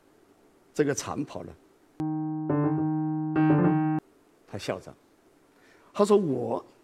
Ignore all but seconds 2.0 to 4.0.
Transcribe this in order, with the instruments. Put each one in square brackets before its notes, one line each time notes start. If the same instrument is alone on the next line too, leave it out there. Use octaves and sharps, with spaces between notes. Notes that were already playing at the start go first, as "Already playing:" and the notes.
Already playing: [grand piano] D#3
D3
D#3
D#3
D#3
D3
F3
D#3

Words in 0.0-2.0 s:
这个长跑呢，